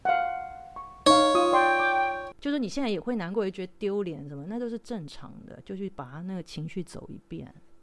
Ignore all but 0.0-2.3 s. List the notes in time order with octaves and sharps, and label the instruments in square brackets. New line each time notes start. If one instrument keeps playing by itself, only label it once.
[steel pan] F5 F#5
C#6
[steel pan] D#4 F5 [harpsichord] C#5
[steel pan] F4 D#6
[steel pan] D5 C6 [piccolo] G5
[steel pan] D6